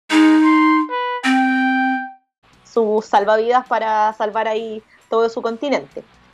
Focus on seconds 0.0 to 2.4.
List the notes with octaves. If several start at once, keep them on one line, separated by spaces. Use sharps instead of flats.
G#3 D#4
C6
B4
C4 G5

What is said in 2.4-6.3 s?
sus salvavidas para salvar ahí todo su continente.